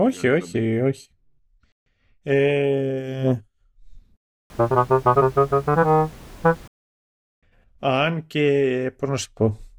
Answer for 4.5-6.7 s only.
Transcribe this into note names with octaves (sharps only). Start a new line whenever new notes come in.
A#2
C3
B2
C3
B2
C#3
C3
C#3
C#3
D3
E3
D#3
E3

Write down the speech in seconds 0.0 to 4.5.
Όχι, όχι, όχι. Ε,